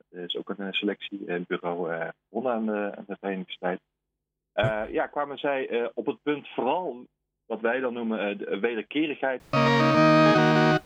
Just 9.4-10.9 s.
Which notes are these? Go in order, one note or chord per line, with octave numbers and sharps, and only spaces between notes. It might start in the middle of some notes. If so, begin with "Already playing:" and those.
C#3 A#3 D#5
A#4
D#4
D#3 A#3
G#4
D#3 A#3 F#4
F#4